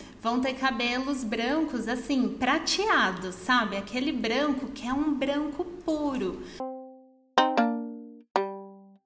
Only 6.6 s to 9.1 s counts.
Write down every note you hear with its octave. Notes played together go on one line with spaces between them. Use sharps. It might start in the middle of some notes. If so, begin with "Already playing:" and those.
Already playing: C4
C4 D#4
A#3 D4
G3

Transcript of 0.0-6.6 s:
vão ter cabelos brancos assim, prateados, sabe? Aquele branco que é um branco puro.